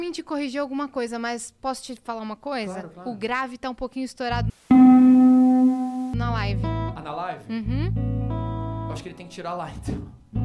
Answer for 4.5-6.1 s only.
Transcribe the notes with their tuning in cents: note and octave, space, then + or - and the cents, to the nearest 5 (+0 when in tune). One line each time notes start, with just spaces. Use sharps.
C4 -45